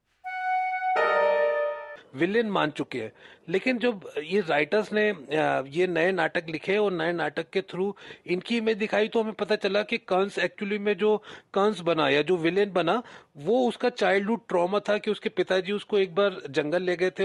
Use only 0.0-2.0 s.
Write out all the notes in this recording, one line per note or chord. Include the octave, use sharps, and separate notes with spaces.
F#5
A4 A#4 D5 D#5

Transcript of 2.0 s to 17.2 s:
विलेन मान चुके हैं। लेकिन जब ये राइटर्स ने ये नए नाटक लिखे और नए नाटक के थ्रू इनकी इमेज दिखाई तो हमें पता चला कि कंस एक्चुअली में जो कंस बना या जो विलेन बना, वो उसका चाइल्डहुड ट्रॉमा था कि उसके पिताजी उसको एक बार जंगल ले गए थे